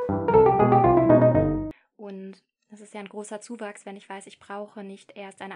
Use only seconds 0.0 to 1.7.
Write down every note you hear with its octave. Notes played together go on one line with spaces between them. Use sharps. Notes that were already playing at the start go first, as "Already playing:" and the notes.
Already playing: B4
G2 E3
A#4
C2 A4
G4
B2 G#3 G#4
G4
C2 F4
E4
B2 G#3 D#4
D#4
G1 D#4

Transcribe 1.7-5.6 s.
Und das ist ja ein großer Zuwachs, wenn ich weiß, ich brauche nicht erst eine